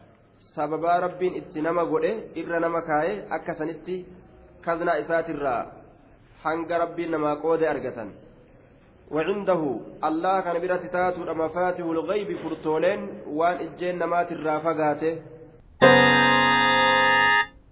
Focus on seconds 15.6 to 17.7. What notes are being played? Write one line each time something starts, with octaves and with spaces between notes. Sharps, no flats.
F#1 B3 G#4 C5 A#5 A6